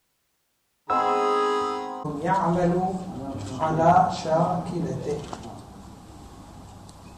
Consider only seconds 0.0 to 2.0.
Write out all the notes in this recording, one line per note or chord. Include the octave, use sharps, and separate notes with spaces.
D#3 G#3 B3 C4 G#4 A#5 B5 E6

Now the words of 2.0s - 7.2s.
يعمل على شاكلته.